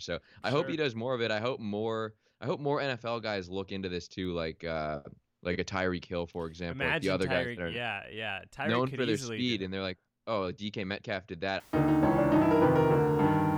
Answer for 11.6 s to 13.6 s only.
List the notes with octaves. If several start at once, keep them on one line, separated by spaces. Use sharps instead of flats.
D#2 D3 D#4
D#4
C#2 C#3 E3 C#4
D4
G2 E3 D#4
E4
A#4
F2 C3 D#3 B4
A#4
D2 D3
G2 D#3